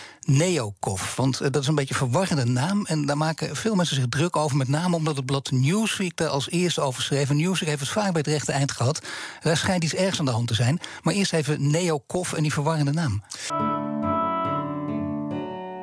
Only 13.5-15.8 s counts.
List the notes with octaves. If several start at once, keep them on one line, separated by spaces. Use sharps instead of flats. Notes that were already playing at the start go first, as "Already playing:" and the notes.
Already playing: D3 E4
A3
F#2 E4
D3
A3
F#3